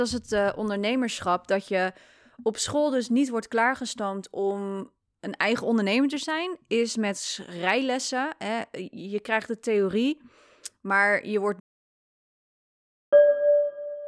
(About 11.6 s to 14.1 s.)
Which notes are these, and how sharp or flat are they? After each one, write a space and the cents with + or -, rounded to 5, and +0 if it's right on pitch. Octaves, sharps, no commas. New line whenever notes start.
D5 -10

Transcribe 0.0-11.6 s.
als het uh, ondernemerschap, dat je op school dus niet wordt klaargestoomd om een eigen ondernemer te zijn, is met rijlessen. Hè. Je krijgt de theorie, maar je wordt